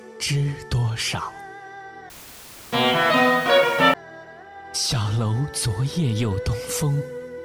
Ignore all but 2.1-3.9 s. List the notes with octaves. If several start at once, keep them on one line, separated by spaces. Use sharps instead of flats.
B2 A#3
E3 A#3
B3 D#5
F4 A#4 C#5
A#4
F2 A4 D5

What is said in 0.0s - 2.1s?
知多少？